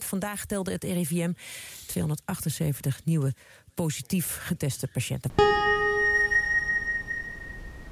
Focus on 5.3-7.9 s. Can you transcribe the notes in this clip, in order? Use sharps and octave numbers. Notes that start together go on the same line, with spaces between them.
G#4 A#6